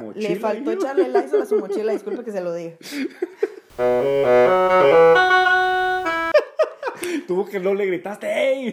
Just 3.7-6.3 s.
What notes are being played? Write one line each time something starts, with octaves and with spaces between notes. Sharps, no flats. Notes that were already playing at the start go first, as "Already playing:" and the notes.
B2
C#3
B2
F#3
F#3
C#3
E3
F#4
F#4
F#4
E4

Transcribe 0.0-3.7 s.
Le mochila?" faltó echarle el Lysol a su mochila, disculpe que se lo diga.